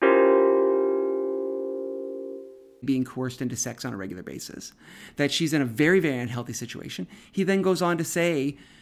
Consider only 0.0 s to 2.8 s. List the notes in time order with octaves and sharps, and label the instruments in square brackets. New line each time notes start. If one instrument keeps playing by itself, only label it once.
[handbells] C#4 E4 F4 G4 A#4 C5